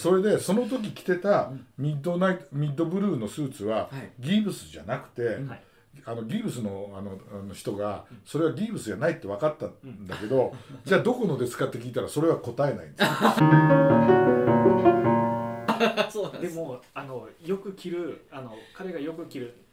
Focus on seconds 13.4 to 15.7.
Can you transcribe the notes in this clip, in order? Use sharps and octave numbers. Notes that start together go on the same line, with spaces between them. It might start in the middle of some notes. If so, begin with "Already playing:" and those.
Already playing: D#3 C#4
D#3
C#4
A#2
F#4
B3
A#2
F#3
F4
A#2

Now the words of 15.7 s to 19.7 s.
すよ。です。でもあのよく着るあの彼がよく着る